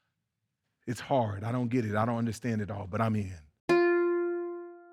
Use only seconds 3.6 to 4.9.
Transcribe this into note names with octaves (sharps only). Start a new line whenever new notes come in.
F4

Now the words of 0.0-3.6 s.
It's hard. I don't get it. I don't understand it all, but I'm in.